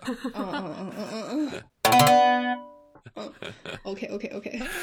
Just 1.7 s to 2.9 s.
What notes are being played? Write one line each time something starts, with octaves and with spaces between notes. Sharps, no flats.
A2
B3
D3
B3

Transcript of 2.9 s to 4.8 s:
嗯。OK OK OK。